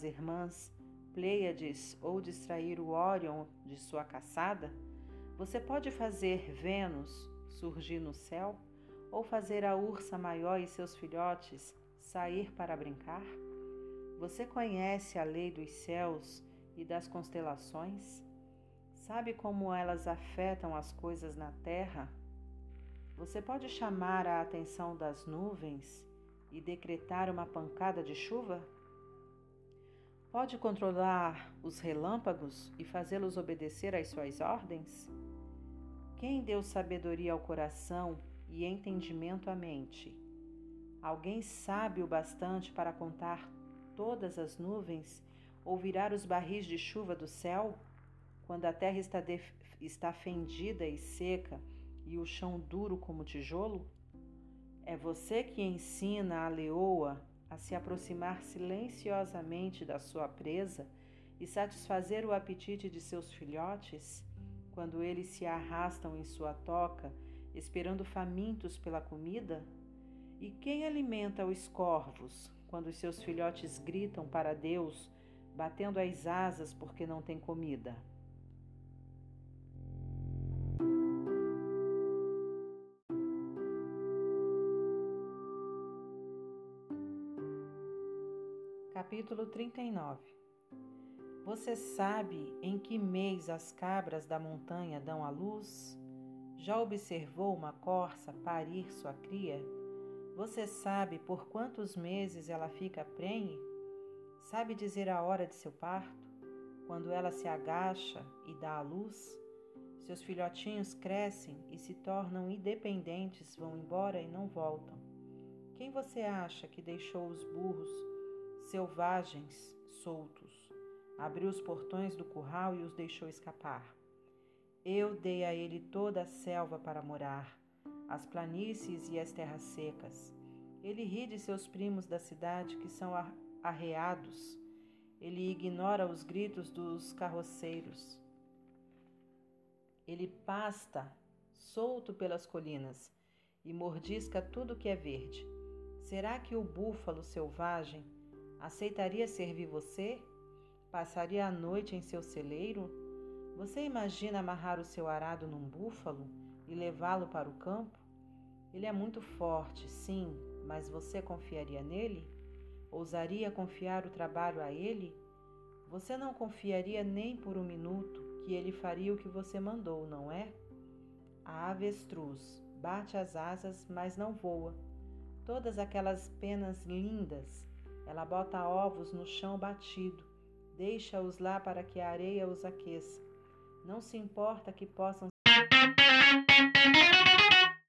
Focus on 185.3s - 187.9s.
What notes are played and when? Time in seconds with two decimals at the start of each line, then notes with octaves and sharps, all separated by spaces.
185.47 A#3
185.72 C4
185.99 C#4
186.09 C4
186.21 C#4
186.49 C#4
186.75 C#4
186.94 D#4
187.01 F4
187.13 F#4
187.27 F#4
187.39 G#4
187.52 F#4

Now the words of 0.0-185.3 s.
irmãs Pleiades ou distrair o Órion de sua caçada, você pode fazer Vênus surgir no céu ou fazer a ursa maior e seus filhotes sair para brincar? Você conhece a lei dos céus e das constelações? Sabe como elas afetam as coisas na terra? Você pode chamar a atenção das nuvens e decretar uma pancada de chuva? Pode controlar os relâmpagos e fazê-los obedecer às suas ordens? Quem deu sabedoria ao coração e entendimento à mente? Alguém sabe o bastante para contar todas as nuvens ou virar os barris de chuva do céu? Quando a terra está, está fendida e seca e o chão duro como tijolo? É você que ensina a leoa a se aproximar silenciosamente da sua presa e satisfazer o apetite de seus filhotes, quando eles se arrastam em sua toca, esperando famintos pela comida? E quem alimenta os corvos, quando seus filhotes gritam para Deus, batendo as asas porque não tem comida? Capítulo 39 Você sabe em que mês as cabras da montanha dão à luz? Já observou uma corça parir sua cria? Você sabe por quantos meses ela fica prenhe? Sabe dizer a hora de seu parto? Quando ela se agacha e dá à luz? Seus filhotinhos crescem e se tornam independentes, vão embora e não voltam. Quem você acha que deixou os burros selvagens soltos. Abriu os portões do curral e os deixou escapar. Eu dei a ele toda a selva para morar, as planícies e as terras secas. Ele ri de seus primos da cidade que são arreados. Ele ignora os gritos dos carroceiros. Ele pasta solto pelas colinas e mordisca tudo que é verde. Será que o búfalo selvagem Aceitaria servir você? Passaria a noite em seu celeiro? Você imagina amarrar o seu arado num búfalo e levá-lo para o campo? Ele é muito forte, sim, mas você confiaria nele? Ousaria confiar o trabalho a ele? Você não confiaria nem por um minuto que ele faria o que você mandou, não é? A avestruz bate as asas, mas não voa. Todas aquelas penas lindas ela bota ovos no chão batido, deixa-os lá para que a areia os aqueça. Não se importa que possam